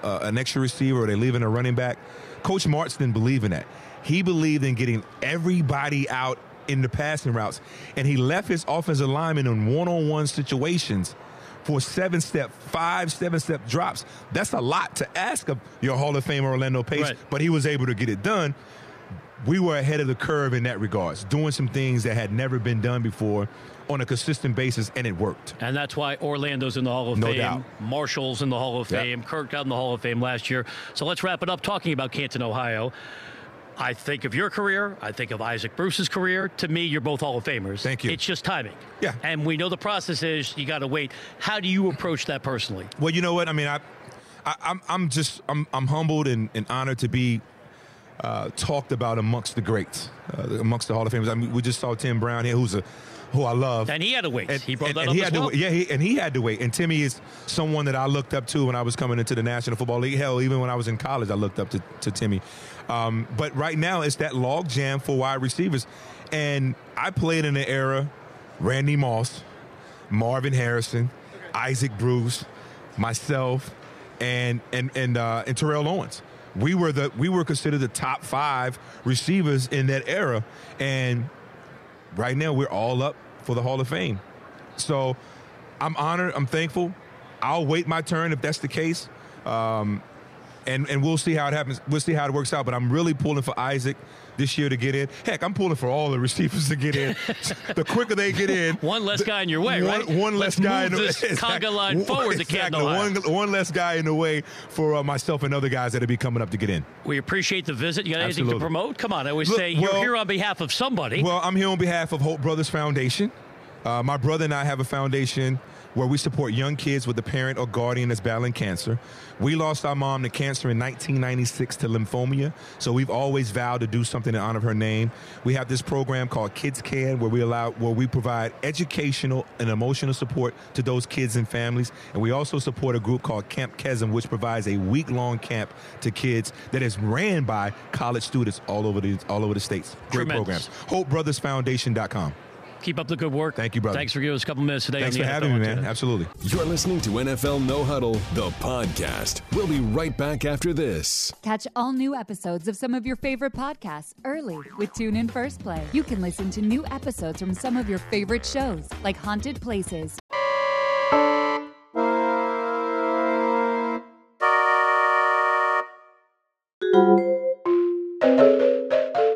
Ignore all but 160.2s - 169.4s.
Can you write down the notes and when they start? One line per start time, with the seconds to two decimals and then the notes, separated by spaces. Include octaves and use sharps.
160.33 C#5 D5 B5 C6
161.12 D4 A4
161.96 A#3 E4 A#4 C5 E5 F5
164.41 F#4 A#4 D5 D#5
166.82 F#4 G#4
166.93 G3 F4 G#4 C5 F#5 B5
167.18 C5
167.66 F4
168.21 C4 B4 C5 D5 D#5
168.37 G#4 A4 C#5 D#5 E5
168.59 B4 C#5
168.91 C5 D5 D#5
169.15 A4 D5 F5